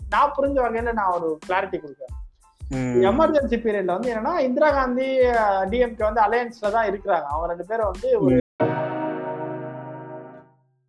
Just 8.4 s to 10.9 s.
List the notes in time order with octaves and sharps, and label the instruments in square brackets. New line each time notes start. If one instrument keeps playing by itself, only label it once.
[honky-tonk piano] C3 D#3 F#3 A#3 D#4 F#4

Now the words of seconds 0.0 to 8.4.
நான் புரிஞ்ச வகையில நான் ஒரு கிளாரிட்டி கொடுக்குறேன். எமர்ஜென்சி பீரியட்ல வந்து என்னன்னா இந்திரா காந்தி டிஎம்கே வந்து அலையன்ஸ்ல தான் இருக்கிறாங்க அவங்க ரெண்டு பேரும் வந்து ஒரு.